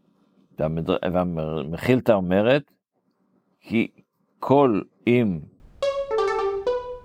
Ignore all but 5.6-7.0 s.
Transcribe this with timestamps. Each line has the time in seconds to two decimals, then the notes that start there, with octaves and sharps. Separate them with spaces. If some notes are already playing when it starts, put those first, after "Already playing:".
5.82 C#5
6.11 A4
6.18 G4
6.27 A4
6.38 G4
6.67 B4